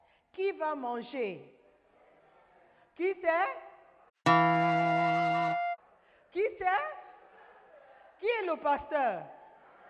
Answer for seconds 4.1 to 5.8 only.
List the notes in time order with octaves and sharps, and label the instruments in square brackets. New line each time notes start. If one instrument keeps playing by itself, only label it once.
[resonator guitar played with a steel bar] E3 [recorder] F5